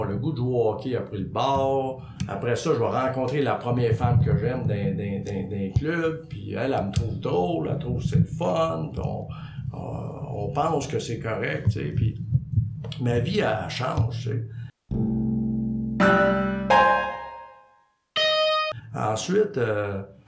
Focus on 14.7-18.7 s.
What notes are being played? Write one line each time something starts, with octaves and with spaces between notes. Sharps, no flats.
C2 A2
G3 E6 F#6
C5 G#5 A#5
D#5